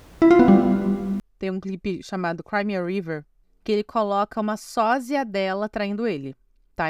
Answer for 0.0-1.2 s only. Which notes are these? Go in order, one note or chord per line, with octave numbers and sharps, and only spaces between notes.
E4
F4
B3
G3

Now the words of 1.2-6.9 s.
tem um clipe chamado Crimea River, que ele coloca uma sósia dela traindo ele, tá?